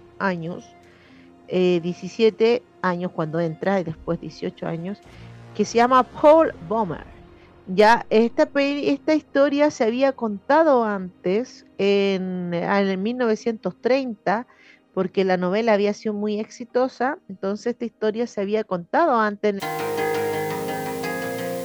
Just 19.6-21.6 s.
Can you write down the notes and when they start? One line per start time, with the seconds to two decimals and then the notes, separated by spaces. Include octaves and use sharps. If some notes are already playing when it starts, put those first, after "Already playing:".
19.62 D#3 F4
19.79 G#2 A#4
19.97 D#3 G#4
20.14 G#2 A#4
20.33 D#3
20.50 F2
20.68 D#3
20.86 F2
21.03 F3 G#4
21.22 A#2
21.38 F3